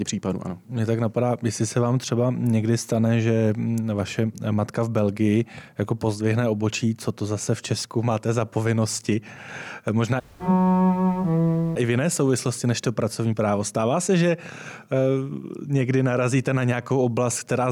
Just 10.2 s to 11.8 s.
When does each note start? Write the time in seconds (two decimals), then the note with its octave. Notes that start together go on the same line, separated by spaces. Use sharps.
10.40 F#3
11.26 E3